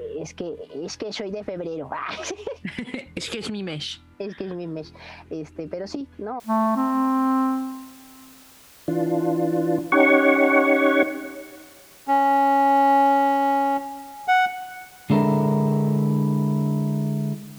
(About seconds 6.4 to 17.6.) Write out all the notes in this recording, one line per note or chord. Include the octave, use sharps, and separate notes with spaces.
A3
C4
E3 D4 F4
C#4 D#4 G4 C#5 F#5 C#6
C#4
F#5
D3 G#3 D4 E4 A4 A#4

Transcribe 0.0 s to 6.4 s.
es que es que soy de febrero. Es que es mi mesh. es que es mi mes. Este, pero sí, ¿no?